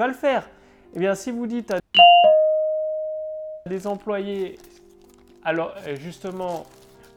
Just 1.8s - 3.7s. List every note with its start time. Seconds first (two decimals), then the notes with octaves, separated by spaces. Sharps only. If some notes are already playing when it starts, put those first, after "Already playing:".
1.95 F5 F7 F#7
2.24 D#5